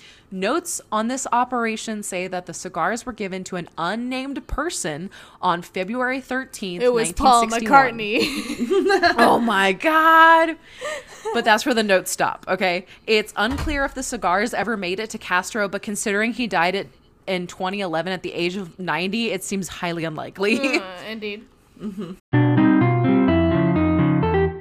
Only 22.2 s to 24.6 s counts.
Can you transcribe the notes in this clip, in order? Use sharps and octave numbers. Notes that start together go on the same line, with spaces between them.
B2 D4
G3 C4 D#4
B2 F4
G3 C4
F2 E4
C#3 F3
F2 D#4
C#3 F3
E2 A4
G4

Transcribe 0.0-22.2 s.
Notes on this operation say that the cigars were given to an unnamed person on February 13th. It was Paul McCartney. oh my god but that's where the notes stop okay it's unclear if the cigars ever made it to castro but considering he died at in 2011 at the age of 90 it seems highly unlikely Uh, indeed.